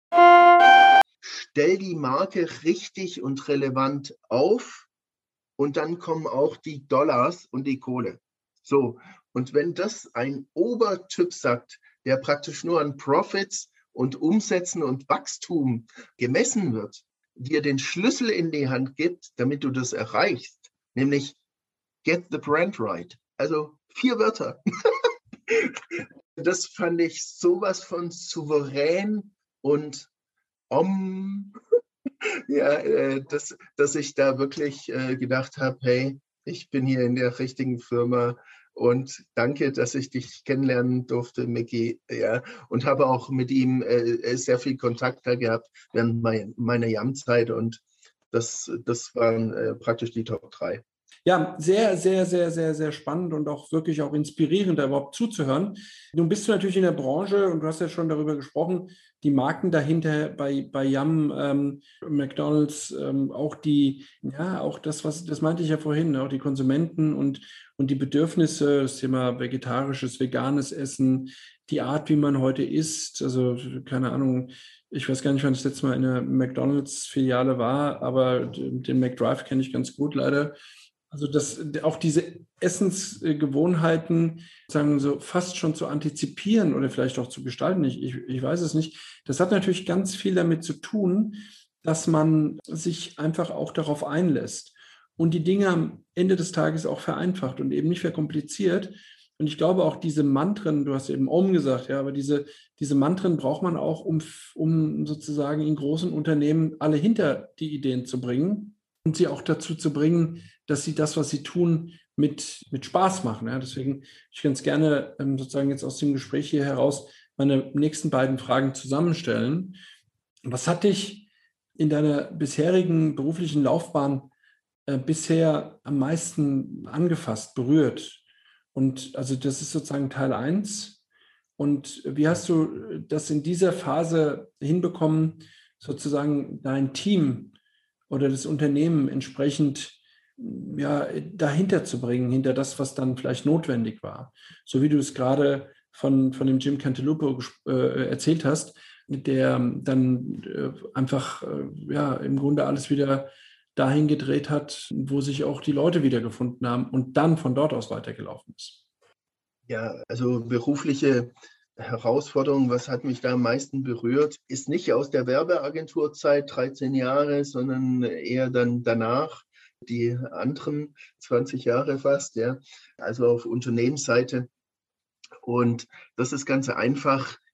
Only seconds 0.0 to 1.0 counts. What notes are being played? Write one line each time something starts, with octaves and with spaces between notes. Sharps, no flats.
F4
G5